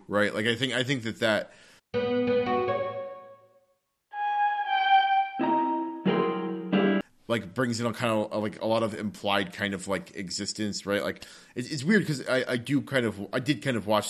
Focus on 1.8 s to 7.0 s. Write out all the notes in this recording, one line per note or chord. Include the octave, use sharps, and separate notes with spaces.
B3
B3
F#4
C#5
G#5
G5
C4 E4 D#5 A#5
F#3 E4 G#4 A#4 G5 C6
G3 D4 E4 G4 G#4 F5